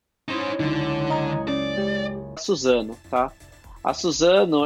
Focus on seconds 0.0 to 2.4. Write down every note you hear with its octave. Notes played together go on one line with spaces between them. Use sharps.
C#4 D#4 E4 C5
F#1 C#2 D3 D#4
D#5 F#5 G#5 A#5 D#6
C#4 D5
G#3 G4